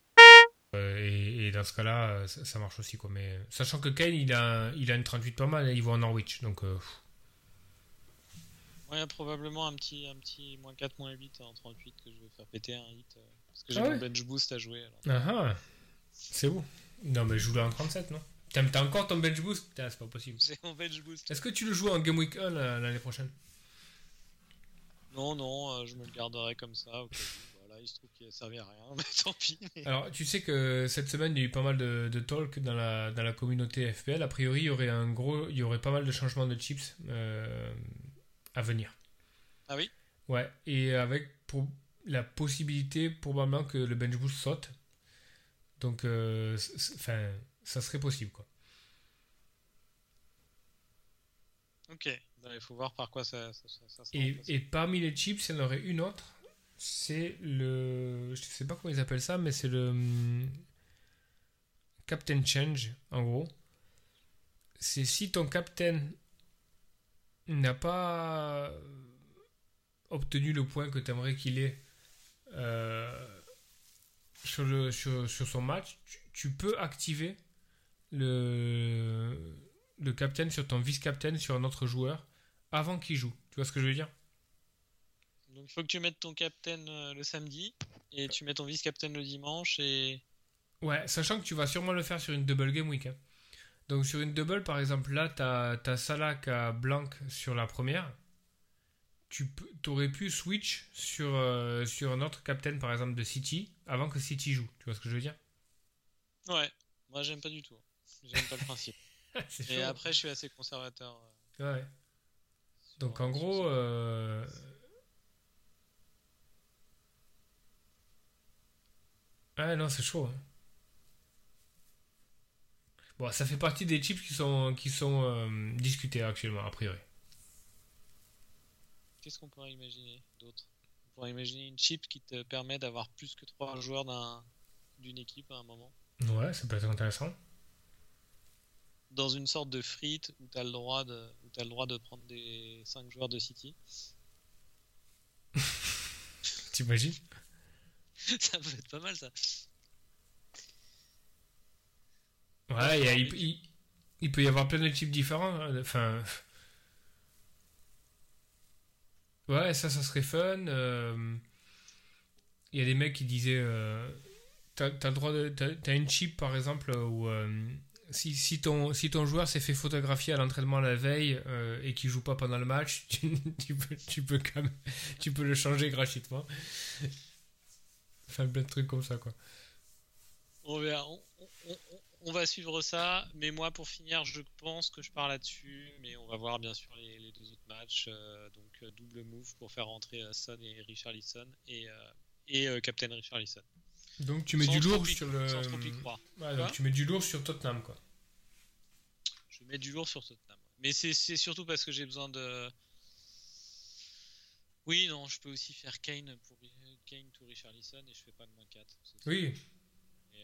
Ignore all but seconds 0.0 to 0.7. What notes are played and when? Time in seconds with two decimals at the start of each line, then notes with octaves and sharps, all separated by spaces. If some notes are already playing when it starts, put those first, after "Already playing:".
0.18 A#4